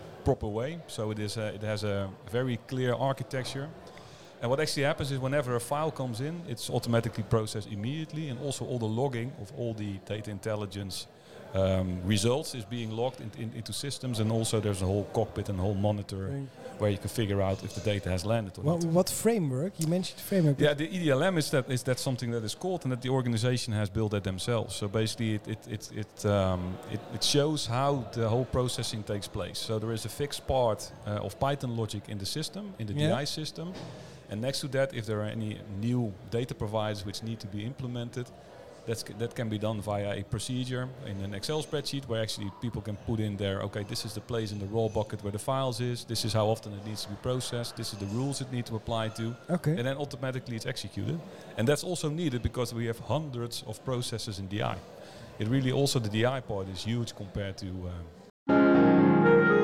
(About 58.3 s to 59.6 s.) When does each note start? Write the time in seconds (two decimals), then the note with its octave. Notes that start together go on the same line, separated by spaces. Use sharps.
58.49 F3 G#3 C#4
58.75 D#3 F#3
58.98 F3 G#3
59.24 A#4
59.49 G#4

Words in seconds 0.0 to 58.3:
proper way. So it is a, it has a very clear architecture. And what actually happens is whenever a file comes in, it's automatically processed immediately, and also all the logging of all the data intelligence um, results is being logged in, in, into systems, and also there's a whole cockpit and a whole monitor Right. where you can figure out if the data has landed or What, not. what framework? You mentioned framework. Yeah, the EDLM is that is that something that is called and that the organization has built that themselves. So basically, it it it it, um, it, it shows how the whole processing takes place. So there is a fixed part uh, of Python logic in the system, in the Yeah. DI system, and next to that, if there are any new data providers which need to be implemented. That's, that can be done via a procedure in an Excel spreadsheet where actually people can put in there, okay, this is the place in the raw bucket where the files is, this is how often it needs to be processed, this is the rules it needs to apply to, Okay. and then automatically it's executed. And that's also needed because we have hundreds of processes in DI. It really also the DI part is huge compared to um,